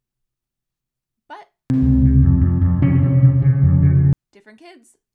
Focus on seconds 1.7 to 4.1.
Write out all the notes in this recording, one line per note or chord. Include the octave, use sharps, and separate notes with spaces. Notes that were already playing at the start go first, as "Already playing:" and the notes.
Already playing: C3 C4
C#2
C3
F2
F2
F2
C3 C#4
C3
C3
C#3
F2
C#3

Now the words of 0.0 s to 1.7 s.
But